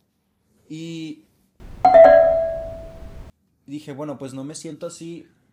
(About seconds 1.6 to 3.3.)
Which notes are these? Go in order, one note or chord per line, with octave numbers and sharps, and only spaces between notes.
F#5
E5
D5 F#5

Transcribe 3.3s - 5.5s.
dije, bueno, pues no me siento así